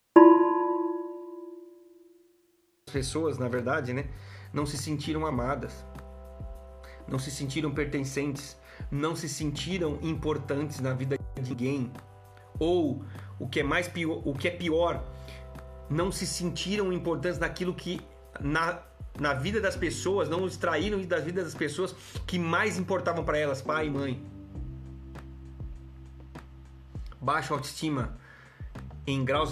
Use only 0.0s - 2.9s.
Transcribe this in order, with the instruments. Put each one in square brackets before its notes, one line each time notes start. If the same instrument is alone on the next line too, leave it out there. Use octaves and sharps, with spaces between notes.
[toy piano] E4 F4 D5 A5 B5 C6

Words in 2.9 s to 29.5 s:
pessoas, na verdade, né, não se sentiram amadas, não se sentiram pertencentes, não se sentiram importantes na vida de ninguém, ou o que é mais pior, o que é pior, não se sentiram importantes naquilo que na, na vida das pessoas, não extraíram da vida das pessoas que mais importavam para elas, pai e mãe. Baixa autoestima em graus